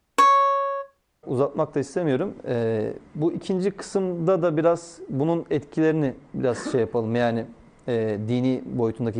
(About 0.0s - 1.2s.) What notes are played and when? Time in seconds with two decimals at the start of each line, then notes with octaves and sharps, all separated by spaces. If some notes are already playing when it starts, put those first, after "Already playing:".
0.18 C#5